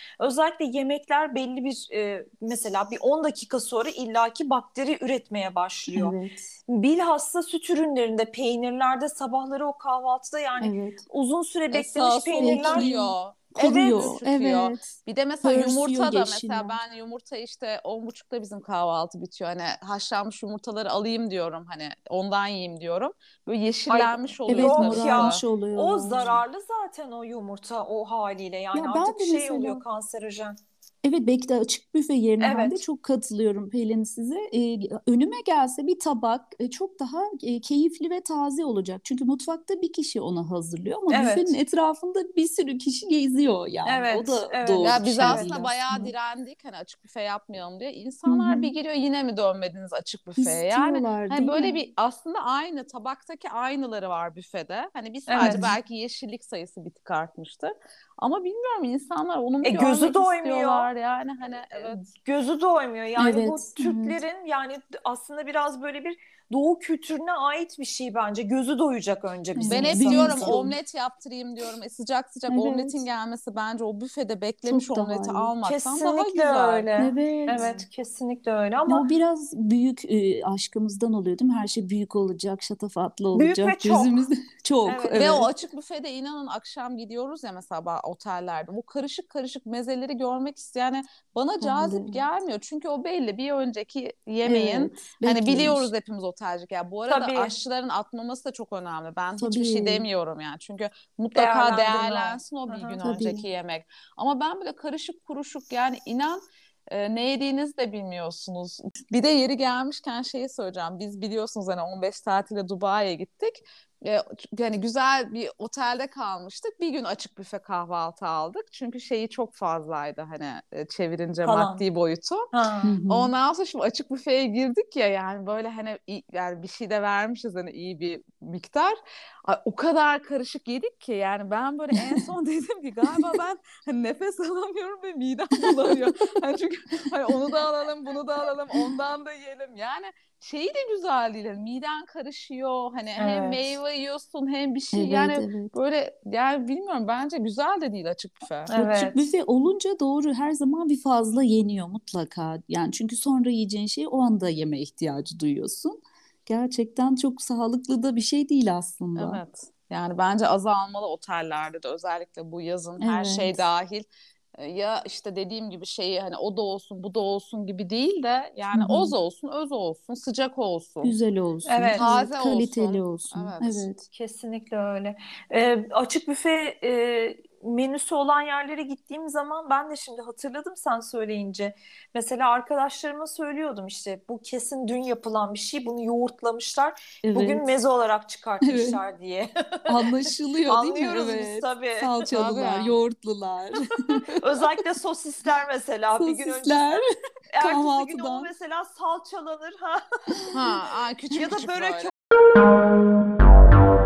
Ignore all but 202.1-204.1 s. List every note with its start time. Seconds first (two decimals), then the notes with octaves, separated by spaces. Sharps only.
202.31 A#4
202.55 G#3
203.39 G1
203.71 G2